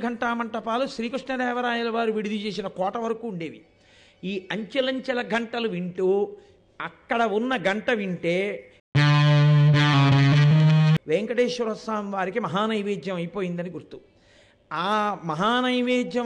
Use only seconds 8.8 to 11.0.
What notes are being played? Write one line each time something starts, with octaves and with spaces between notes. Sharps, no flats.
D3
D3
C#3
C#3
D3
D#3